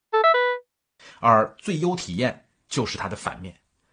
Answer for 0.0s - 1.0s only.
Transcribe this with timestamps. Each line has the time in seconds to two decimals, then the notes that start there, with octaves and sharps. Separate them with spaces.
0.13 A4
0.24 E5
0.34 B4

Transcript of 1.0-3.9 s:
而最优体验就是它的反面，